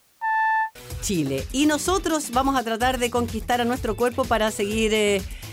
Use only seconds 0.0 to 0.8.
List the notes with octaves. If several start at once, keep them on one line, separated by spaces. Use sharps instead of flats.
A5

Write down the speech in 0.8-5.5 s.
Chile. Y nosotros vamos a tratar de conquistar a nuestro cuerpo para seguir eh,